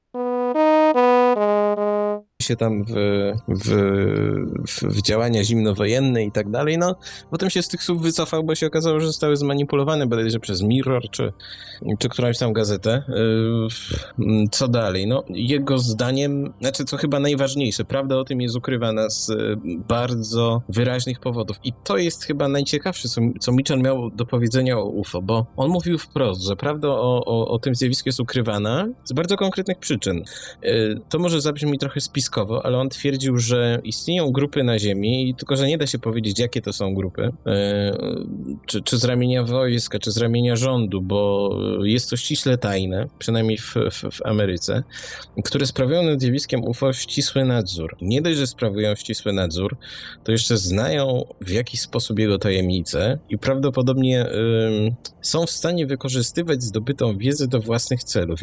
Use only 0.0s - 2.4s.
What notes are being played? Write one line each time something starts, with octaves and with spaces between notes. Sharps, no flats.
B3
D#4
B3
G#3
G#3